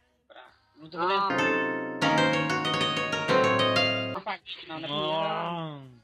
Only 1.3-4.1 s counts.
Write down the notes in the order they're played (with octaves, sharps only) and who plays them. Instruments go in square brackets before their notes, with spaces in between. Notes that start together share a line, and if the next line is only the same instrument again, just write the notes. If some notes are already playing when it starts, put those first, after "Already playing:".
Already playing: [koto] C3 F#3 A3 C#4 D#4 F4
A4
D#3 A#3 C#4 A#4
C5
C#5
F#4
D#5
C#5
D#5
C#5
A#4
A2 F#3 C4
C#5
D#5
F5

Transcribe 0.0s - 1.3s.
Pra... Não tô fazendo Ah.